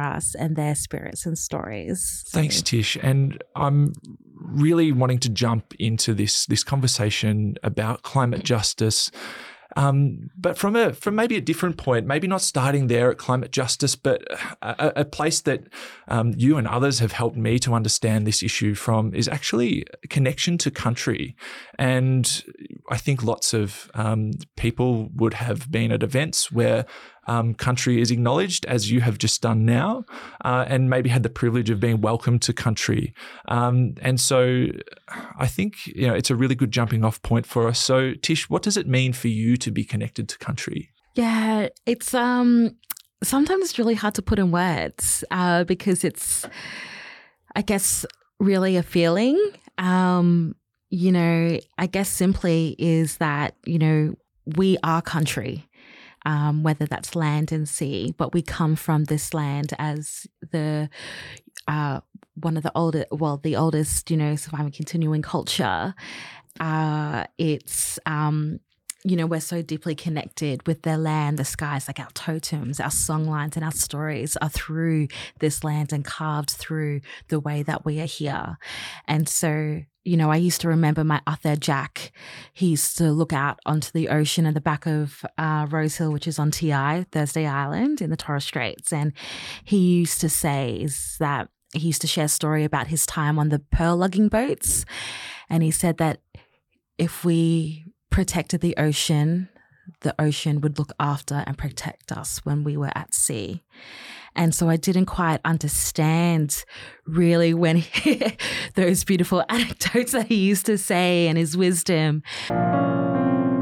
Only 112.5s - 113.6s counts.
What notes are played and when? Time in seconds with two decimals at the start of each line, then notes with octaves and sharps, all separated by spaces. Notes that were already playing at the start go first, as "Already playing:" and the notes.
Already playing: C2 A#2 F3 D4
112.73 C#4
113.15 C4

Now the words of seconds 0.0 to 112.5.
us and their spirits and stories. Thanks, Tish. And I'm really wanting to jump into this this conversation about climate justice. Um, but from a from maybe a different point, maybe not starting there at climate justice, but a, a place that um, you and others have helped me to understand this issue from is actually connection to country. And I think lots of um, people would have been at events where um, country is acknowledged, as you have just done now, uh, and maybe had the privilege of being welcomed to country. Um, and so I think you know it's a really good jumping off point for us. So Tish, what does it mean for you to be connected to country? Yeah, it's um sometimes it's really hard to put in words uh, because it's, I guess, really a feeling. Um, you know, I guess simply is that you know we are country um, whether that's land and sea, but we come from this land as the uh, one of the older, well, the oldest, you know, surviving continuing culture. Uh, it's um, you know, we're so deeply connected with the land, the skies, like our totems, our songlines, and our stories are through this land and carved through the way that we are here. And so, you know, I used to remember my Arthur Jack. He used to look out onto the ocean at the back of uh, Rose Hill, which is on TI, Thursday Island in the Torres Straits. And he used to say is that he used to share a story about his time on the pearl lugging boats. And he said that if we protected the ocean, the ocean would look after and protect us when we were at sea. And so I didn't quite understand really when he, those beautiful anecdotes that he used to say and his wisdom.